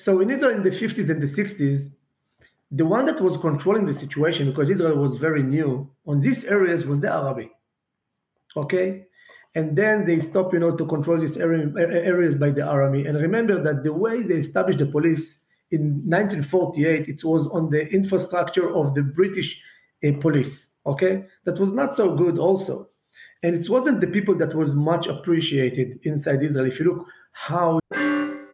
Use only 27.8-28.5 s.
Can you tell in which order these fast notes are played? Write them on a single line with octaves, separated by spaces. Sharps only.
G4 C5 D4 C#5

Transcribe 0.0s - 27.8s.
so in Israel in the 50s and the 60s, the one that was controlling the situation because Israel was very new on these areas was the Army. Okay, and then they stopped, you know, to control these area, areas by the army. And remember that the way they established the police in 1948, it was on the infrastructure of the British uh, police. Okay, that was not so good, also, and it wasn't the people that was much appreciated inside Israel. If you look how